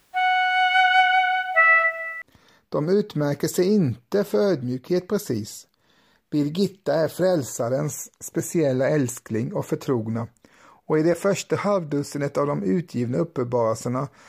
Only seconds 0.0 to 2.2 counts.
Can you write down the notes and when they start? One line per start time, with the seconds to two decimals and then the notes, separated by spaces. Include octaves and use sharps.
0.14 F#5
1.55 E5